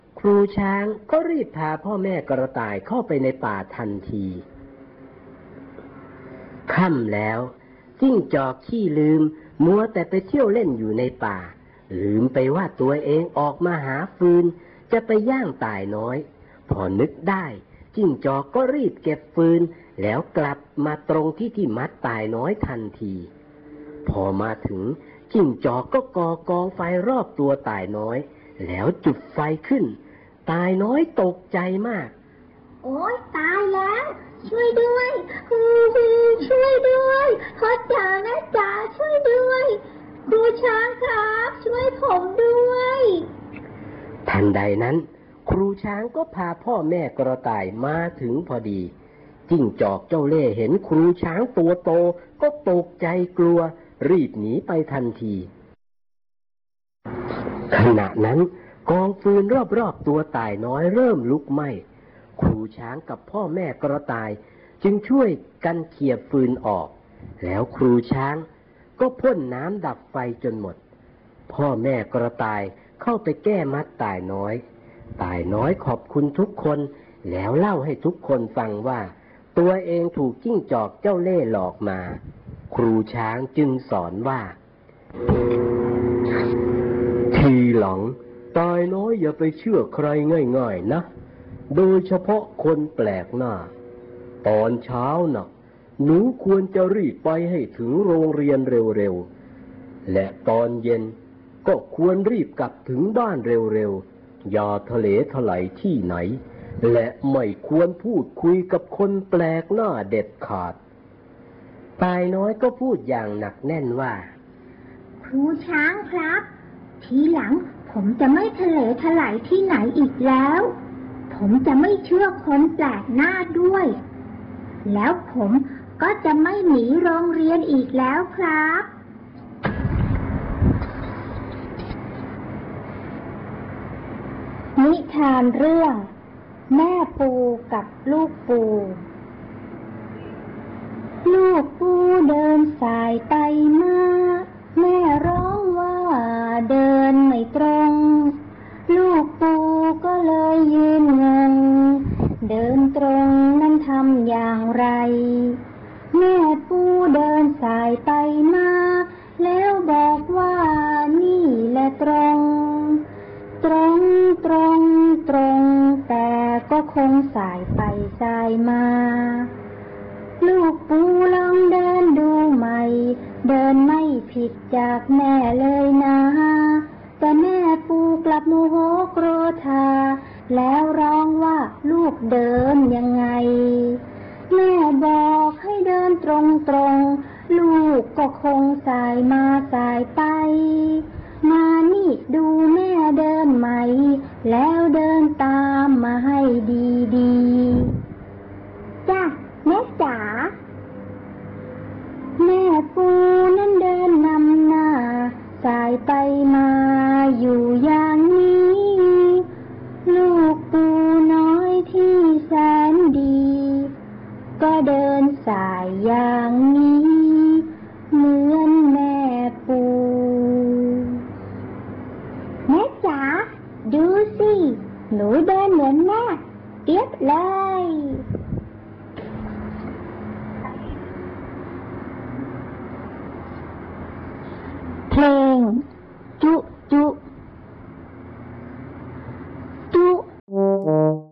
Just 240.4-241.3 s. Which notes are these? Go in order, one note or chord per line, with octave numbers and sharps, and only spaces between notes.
G3
D#3